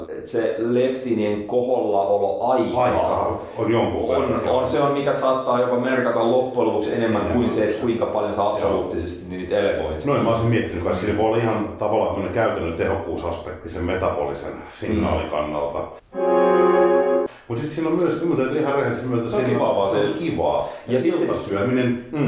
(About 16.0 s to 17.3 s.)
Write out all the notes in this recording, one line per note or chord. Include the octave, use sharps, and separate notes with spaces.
F#3 C4 F4 G#4 C#5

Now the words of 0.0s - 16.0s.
se leptinien koholla olo aika, Aika on jonkun on, verran, on, se on, mikä saattaa jopa merkata loppujen lopuksi enemmän kuin se, että kuinka paljon sä absoluuttisesti niitä elevoit. Noin mä olisin miettinyt, että siinä voi olla ihan tavallaan käytännön tehokkuusaspekti sen metabolisen signaalin kannalta.